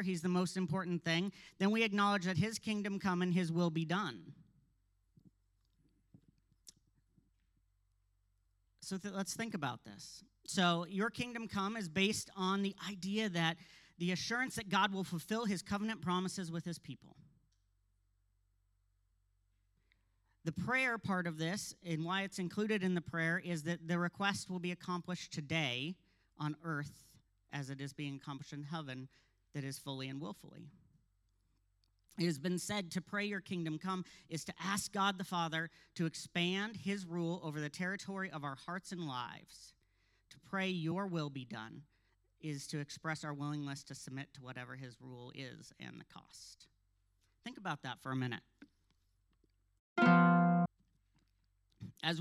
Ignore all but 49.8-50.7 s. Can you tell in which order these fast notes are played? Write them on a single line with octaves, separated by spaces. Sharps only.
F4 B3 F3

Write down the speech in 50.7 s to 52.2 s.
As